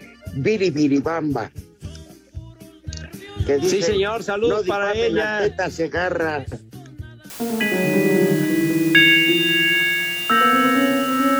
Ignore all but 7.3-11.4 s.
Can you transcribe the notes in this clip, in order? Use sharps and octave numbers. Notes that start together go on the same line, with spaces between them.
A#3
A3
G#3 G#6 B6 D#7 F#7
F#3
D#3
G3
F#3
F3
D#3
D#3
E3
D#3
E3
G#6 C#7 F7
F3
A#3 E6 G6 A#6
B3
C4
C4
C#4
C4
C#4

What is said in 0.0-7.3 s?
Viri Sí, señor, saludos para difamen ella. al Segarra.